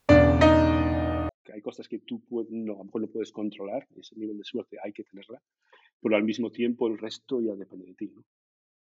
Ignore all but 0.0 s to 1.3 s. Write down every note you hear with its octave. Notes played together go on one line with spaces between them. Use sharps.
E1 E2 C#3 D4 D5
D#4 D#5